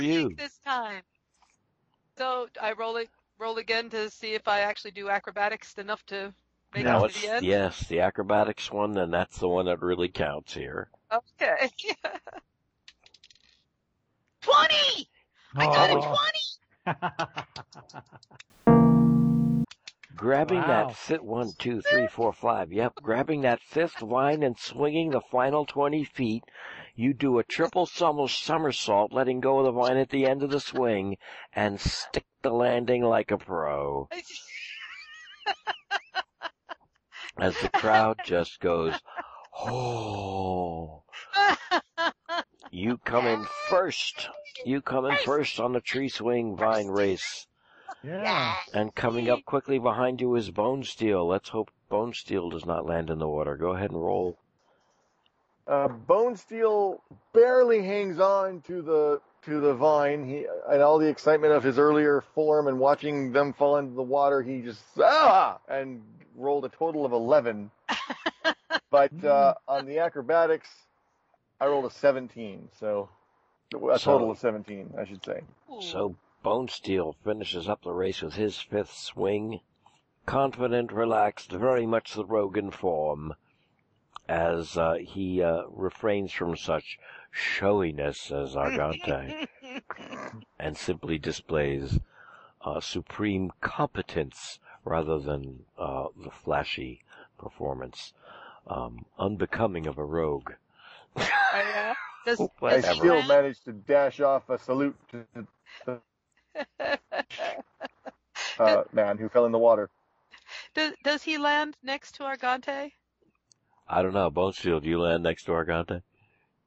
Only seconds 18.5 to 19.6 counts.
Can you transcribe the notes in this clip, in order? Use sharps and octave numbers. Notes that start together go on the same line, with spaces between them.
D#2 C#3 E3 A#3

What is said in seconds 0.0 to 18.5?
you. this time. So I roll it, roll again to see if I actually do acrobatics enough to make it to the end. Yes, the acrobatics one, and that's the one that really counts here. Okay. 20! Oh. I got a 20!